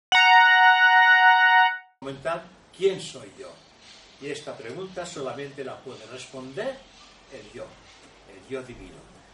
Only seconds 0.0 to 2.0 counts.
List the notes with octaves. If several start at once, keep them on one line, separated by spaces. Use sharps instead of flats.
F#5 A#5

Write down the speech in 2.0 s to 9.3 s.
mental, ¿quién soy yo? Y esta pregunta solamente la puede responder el yo, el yo divino.